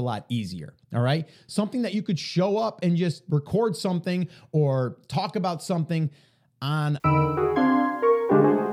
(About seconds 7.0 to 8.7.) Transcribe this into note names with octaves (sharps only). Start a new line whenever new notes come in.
E2 D3 D#3 B5 E6 D7
F#4 G#4
C4 D4 F5 C6 G#6
A#4 C#6
D3 G#3 D4 F4 G4 B4
G#3 A3 F#4 G#4 C5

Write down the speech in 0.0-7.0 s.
lot easier. All right. Something that you could show up and just record something or talk about something on